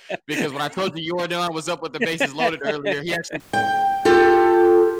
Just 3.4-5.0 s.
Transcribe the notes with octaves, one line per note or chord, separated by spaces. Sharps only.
G5
F4 G4 A4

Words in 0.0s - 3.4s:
because when I told you Jordan was up with the bases loaded earlier, he actually